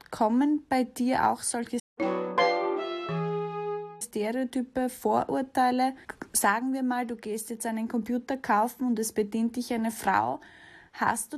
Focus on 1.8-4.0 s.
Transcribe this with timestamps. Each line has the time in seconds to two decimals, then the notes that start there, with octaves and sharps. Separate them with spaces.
2.00 F#3 B3 D4 E4 C#5 G5
2.38 F3 D4 G4 B4 C#5 F5 C6
2.76 F4 E5
3.09 E3 G#4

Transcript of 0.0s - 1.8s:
Kommen bei dir auch solche